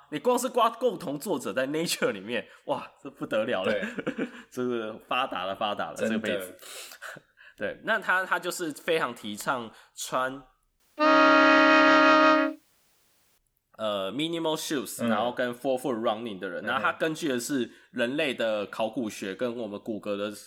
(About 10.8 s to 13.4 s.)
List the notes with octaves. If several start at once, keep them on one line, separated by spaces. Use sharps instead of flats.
C#4 D#4